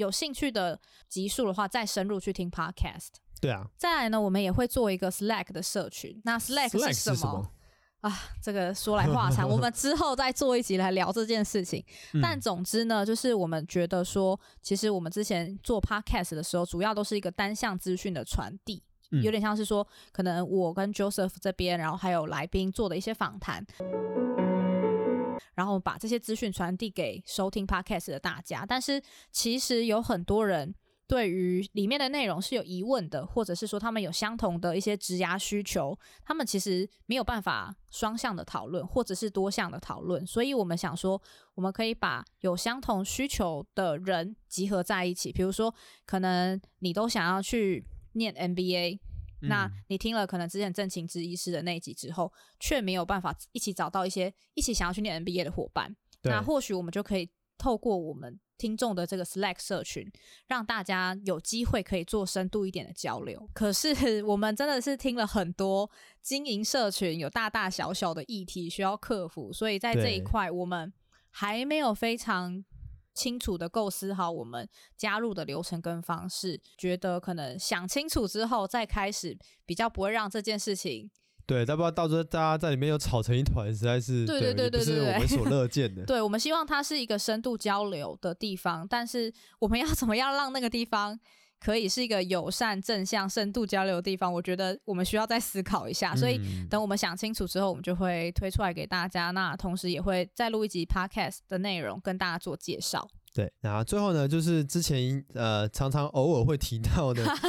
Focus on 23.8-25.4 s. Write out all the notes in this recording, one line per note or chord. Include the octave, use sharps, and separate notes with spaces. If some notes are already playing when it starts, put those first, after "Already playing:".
Already playing: F#3 C#5
A4
B3
F#3
C#5
A4
B3